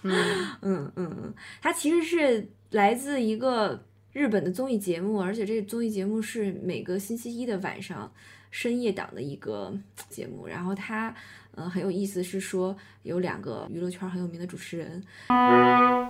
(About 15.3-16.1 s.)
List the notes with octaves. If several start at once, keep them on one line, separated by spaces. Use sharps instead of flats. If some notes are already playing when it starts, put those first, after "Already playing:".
Already playing: B3
B2